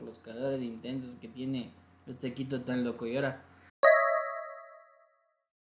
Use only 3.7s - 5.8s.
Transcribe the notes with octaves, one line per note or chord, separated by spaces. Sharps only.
C#5 D#5 E5